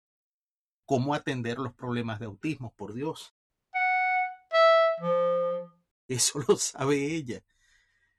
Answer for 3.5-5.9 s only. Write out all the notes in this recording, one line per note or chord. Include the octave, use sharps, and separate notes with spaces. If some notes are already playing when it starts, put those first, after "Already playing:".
F#5
E5
F3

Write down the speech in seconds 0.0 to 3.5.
cómo atender los problemas de autismo, por Dios.